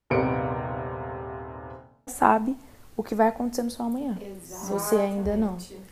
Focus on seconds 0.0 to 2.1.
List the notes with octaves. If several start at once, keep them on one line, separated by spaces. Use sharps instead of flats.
D#1 G#1 C3 B3 C#7 D7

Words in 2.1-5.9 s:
sabe o que vai acontecer no seu amanhã. Exatamente. Você ainda não.